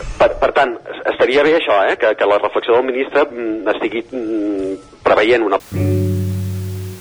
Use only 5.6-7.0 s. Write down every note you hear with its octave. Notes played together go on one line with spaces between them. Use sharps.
G2 D3 F#3